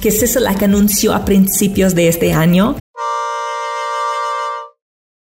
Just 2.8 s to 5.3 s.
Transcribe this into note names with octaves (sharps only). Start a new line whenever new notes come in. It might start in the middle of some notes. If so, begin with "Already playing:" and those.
A#4 C5 D5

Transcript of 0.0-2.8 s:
que que anunció a principios de este año